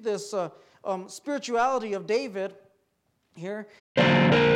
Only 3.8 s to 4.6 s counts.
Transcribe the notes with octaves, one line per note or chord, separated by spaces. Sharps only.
D3 F#3 A#3 C5 D5
A#4 C5